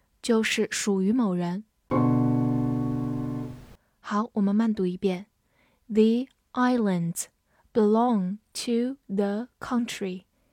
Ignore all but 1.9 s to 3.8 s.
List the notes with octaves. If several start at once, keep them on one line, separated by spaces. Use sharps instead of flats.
B2 D3 C5 C6 C#6